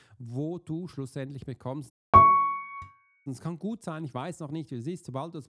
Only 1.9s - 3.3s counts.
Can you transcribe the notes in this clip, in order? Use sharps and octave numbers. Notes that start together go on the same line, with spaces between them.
C#6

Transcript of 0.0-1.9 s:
wo du schlussendlich bekommst.